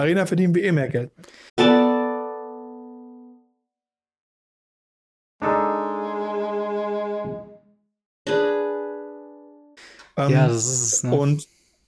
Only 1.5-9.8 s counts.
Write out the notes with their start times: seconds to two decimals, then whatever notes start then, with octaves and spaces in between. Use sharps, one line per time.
1.58 B3 A4 D5 A5
5.42 G#3 D4 D#4 A4
8.27 D4 G#4 B4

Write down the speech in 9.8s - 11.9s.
Ähm, ja, das ist es. Ne? Und